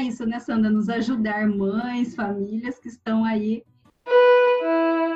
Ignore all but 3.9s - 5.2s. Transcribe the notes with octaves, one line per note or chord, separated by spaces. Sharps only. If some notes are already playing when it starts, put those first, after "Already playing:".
B4
E4